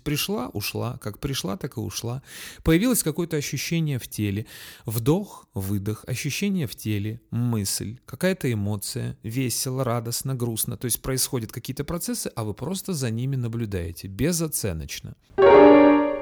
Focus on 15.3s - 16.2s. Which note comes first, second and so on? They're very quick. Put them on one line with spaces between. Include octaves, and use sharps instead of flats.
G4 C#5 A#4 G#4 D4